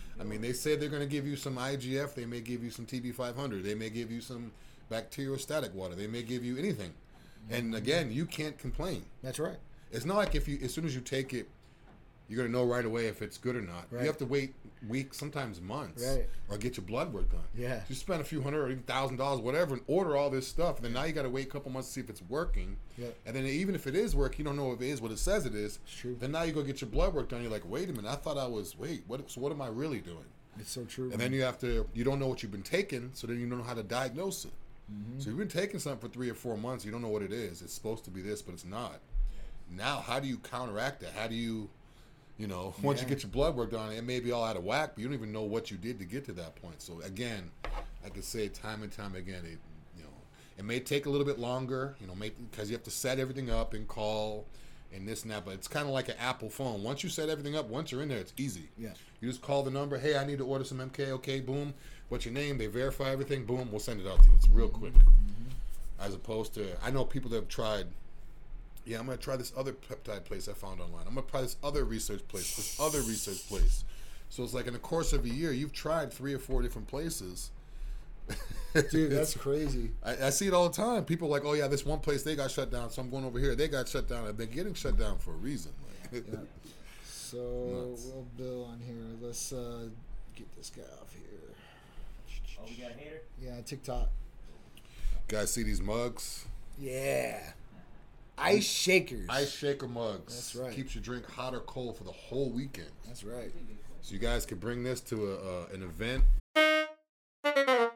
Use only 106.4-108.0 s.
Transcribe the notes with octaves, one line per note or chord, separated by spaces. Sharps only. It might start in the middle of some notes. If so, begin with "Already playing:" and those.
D#4
D4
C#4
C4
B3
A#3